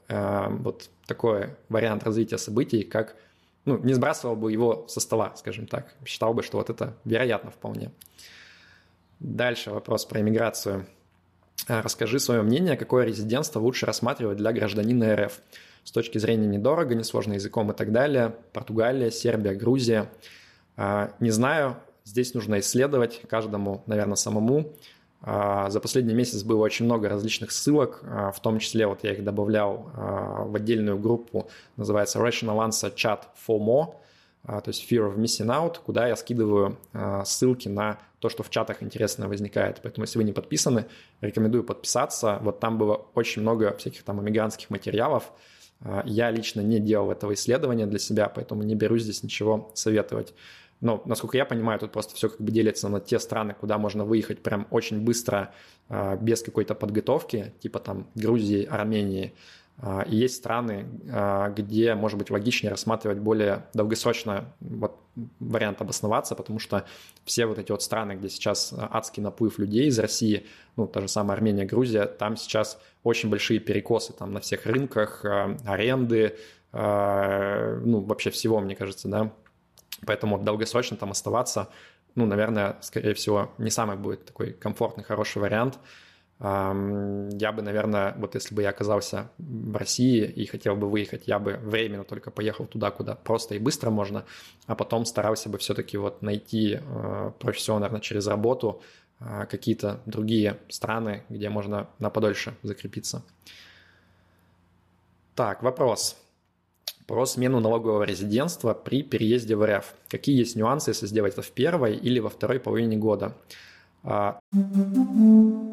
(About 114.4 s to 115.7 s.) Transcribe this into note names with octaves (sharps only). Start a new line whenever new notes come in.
G3
G3
C4
A3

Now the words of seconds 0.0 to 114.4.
э, вот такой вариант развития событий, как ну, не сбрасывал бы его со стола, скажем так. Считал бы, что вот это вероятно вполне. Дальше вопрос про иммиграцию. А, расскажи свое мнение, какое резидентство лучше рассматривать для гражданина РФ с точки зрения недорого, несложно языком и так далее. Португалия, Сербия, Грузия. А, не знаю, здесь нужно исследовать каждому, наверное, самому. А, за последний месяц было очень много различных ссылок, в том числе вот я их добавлял в отдельную группу, называется Rational Answer Chat FOMO, то есть Fear of Missing Out, куда я скидываю ссылки на то, что в чатах интересно возникает. Поэтому, если вы не подписаны, рекомендую подписаться. Вот там было очень много всяких там иммигрантских материалов. А, я лично не делал этого исследования для себя, поэтому не берусь здесь ничего советовать. Но, насколько я понимаю, тут просто все как бы делится на те страны, куда можно выехать прям очень быстро, а, без какой-то подготовки, типа там Грузии, Армении, и есть страны, а, где, может быть, логичнее рассматривать более долгосрочно вот вариант обосноваться, потому что все вот эти вот страны, где сейчас адский наплыв людей из России, ну, та же самая Армения, Грузия, там сейчас очень большие перекосы там на всех рынках, а, аренды, ну, вообще всего, мне кажется, да. Поэтому долгосрочно там оставаться, ну, наверное, скорее всего, не самый будет такой комфортный, хороший вариант– я бы, наверное, вот если бы я оказался в России и хотел бы выехать, я бы временно только поехал туда, куда просто и быстро можно, а потом старался бы все-таки вот найти э, профессионально, наверное, через работу э, какие-то другие страны, где можно на подольше закрепиться. Так, вопрос про смену налогового резидентства при переезде в РФ. Какие есть нюансы, если сделать это в первой или во второй половине года? А,